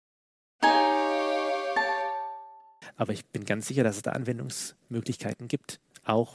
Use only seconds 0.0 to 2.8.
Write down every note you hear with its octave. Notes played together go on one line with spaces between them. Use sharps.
D#4 G4 C#5 F5 G#5
A5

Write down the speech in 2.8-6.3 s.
aber ich bin ganz sicher, dass es da Anwendungsmöglichkeiten gibt auch